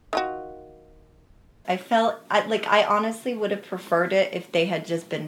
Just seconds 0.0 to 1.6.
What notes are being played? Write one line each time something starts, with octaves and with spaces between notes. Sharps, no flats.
D#3 F4 F#4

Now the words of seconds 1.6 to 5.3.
I felt I, like I honestly would have preferred it if they had just been